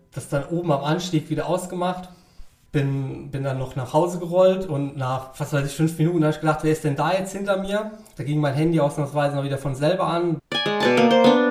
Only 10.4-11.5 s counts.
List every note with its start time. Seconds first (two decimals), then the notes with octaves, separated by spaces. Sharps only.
10.52 D5 G#5
10.66 G#3
10.80 B2 D5 A5
10.97 A#3
11.11 C5
11.24 B3 D4